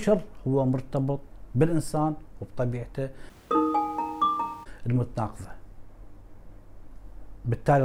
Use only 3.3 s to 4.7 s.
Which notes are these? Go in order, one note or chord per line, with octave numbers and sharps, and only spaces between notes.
D#4 A#4 D#6
G#5
A#5
D6
A#5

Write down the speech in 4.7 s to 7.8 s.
المتناقضة. بالتالي